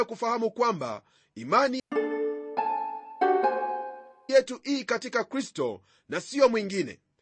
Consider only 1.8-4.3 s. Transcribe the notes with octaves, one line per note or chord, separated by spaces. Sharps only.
D4 A4
G#5 A5
D4 F#4 G4 F#5
C5 G#5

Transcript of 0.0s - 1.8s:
kufahamu kwamba imani